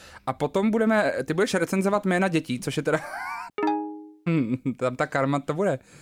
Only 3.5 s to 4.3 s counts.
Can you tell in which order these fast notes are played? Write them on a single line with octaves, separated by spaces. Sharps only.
G#4 D#4 G#5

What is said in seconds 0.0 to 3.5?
A potom budeme, ty budeš recenzovat jména dětí, což je teda,